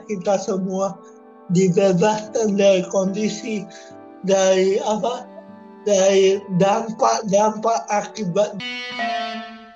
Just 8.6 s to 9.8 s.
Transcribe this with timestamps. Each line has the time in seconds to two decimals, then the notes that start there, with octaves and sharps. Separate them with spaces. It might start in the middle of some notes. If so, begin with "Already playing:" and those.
Already playing: B3
8.92 B3
8.99 A3 F5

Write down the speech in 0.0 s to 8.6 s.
kita semua dibebaskan dari kondisi dari apa dari dampak-dampak akibat